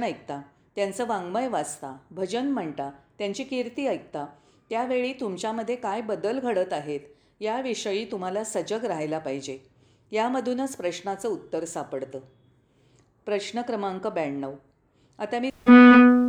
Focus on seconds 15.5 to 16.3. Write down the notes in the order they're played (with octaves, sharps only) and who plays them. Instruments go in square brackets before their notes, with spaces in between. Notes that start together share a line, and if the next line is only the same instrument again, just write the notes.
[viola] B3